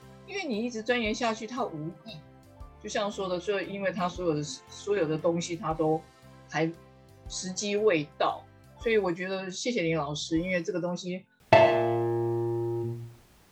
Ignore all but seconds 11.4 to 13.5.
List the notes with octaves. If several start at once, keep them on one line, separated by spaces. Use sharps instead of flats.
A#2 E5 F5 A5